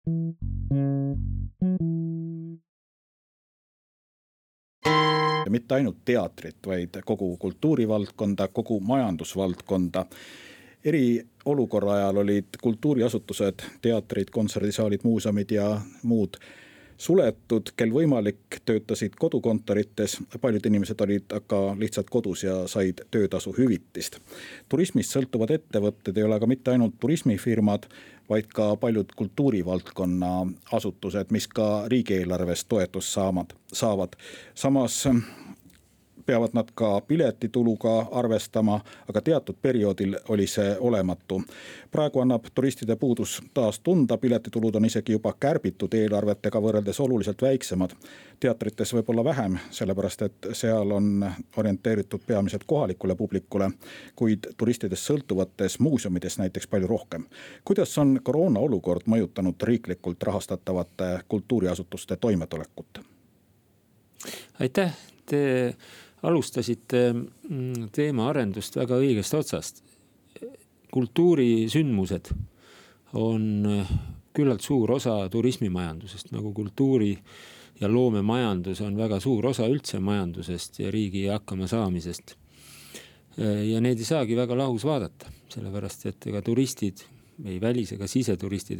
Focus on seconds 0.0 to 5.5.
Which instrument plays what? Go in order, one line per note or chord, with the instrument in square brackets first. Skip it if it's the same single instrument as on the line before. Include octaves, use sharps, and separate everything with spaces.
[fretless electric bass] E3
F#1
C#3
F#1
F#3
E3
[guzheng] D#3 E4 [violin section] C6